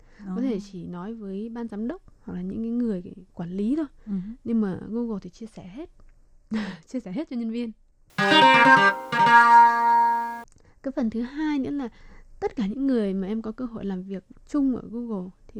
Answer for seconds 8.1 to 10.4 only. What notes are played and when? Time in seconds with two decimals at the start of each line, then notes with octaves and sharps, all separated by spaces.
8.18 G3
8.31 D#4
8.41 C4
8.54 A#3
8.65 C4
8.77 G3
9.12 A#3
9.19 G3
9.26 A#3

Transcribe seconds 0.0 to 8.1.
có thể chỉ nói với ban giám đốc hoặc là những cái người quản lý thôi. Ừ. nhưng mà Google thì chia sẻ hết chia sẻ hết cho nhân viên.